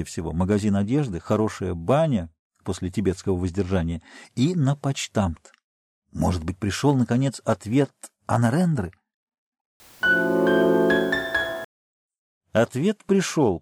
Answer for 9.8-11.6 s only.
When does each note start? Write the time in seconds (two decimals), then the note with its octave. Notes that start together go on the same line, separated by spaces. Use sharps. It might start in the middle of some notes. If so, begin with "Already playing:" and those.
10.02 A2 F3 A3 C#4 F#4 F#6
10.47 G6
10.90 G#6
11.12 A6
11.35 G#6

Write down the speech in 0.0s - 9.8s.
всего, магазин одежды, хорошая баня после тибетского воздержания и на почтамт. Может быть, пришел, наконец, ответ Анарендры?